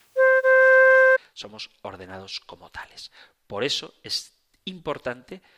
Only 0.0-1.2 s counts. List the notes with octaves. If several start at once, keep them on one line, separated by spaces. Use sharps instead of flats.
C5
C5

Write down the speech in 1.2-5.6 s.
somos ordenados como tales. Por eso es importante